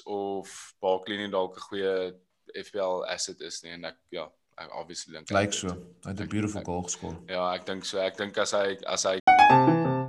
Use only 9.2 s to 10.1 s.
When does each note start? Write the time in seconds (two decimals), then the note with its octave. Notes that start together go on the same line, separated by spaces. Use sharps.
9.27 F#5
9.39 G#5
9.50 C3 A5
9.67 E3
9.85 C3